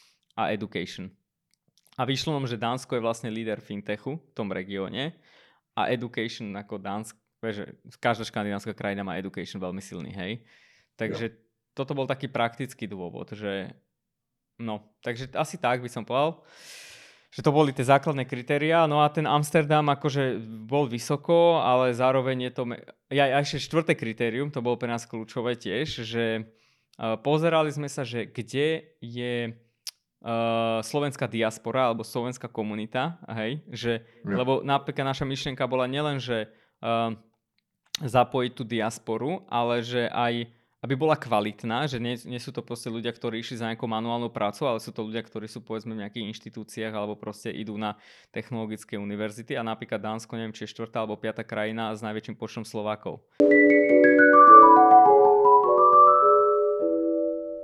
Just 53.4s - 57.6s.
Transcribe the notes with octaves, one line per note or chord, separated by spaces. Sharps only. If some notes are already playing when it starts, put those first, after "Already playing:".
Already playing: D4 G#4 B4 D5
B6
C#7
D4 F#4 B4 D5 C#7
G#6
F#6
D6
E4 A4 C#5 D6
B5
F#5
F#5
G#4 C#5 G#5
A5
B5
F#4 B4 D5 C#6
D6
D6
E6
G#4 D5
E4 B4 D5